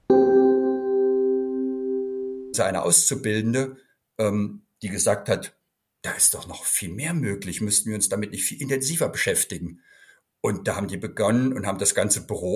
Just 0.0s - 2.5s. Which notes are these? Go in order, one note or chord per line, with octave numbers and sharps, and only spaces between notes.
C4 G4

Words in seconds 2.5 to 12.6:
sie eine Auszubildende, ähm, die gesagt hat, da ist doch noch viel mehr möglich, müssten wir uns damit nicht viel intensiver beschäftigen. Und da haben die begonnen und haben das ganze Büro